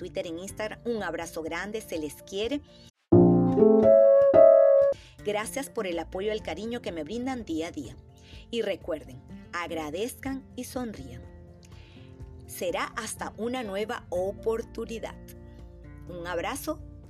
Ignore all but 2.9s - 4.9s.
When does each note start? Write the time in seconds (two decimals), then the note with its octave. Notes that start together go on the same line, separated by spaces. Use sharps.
3.12 A#1 C4
3.57 A3 G#4
3.83 C#5 E5
4.34 C#5 D#5 E5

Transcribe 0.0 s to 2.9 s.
Twitter, en Instagram, un abrazo grande, se les quiere.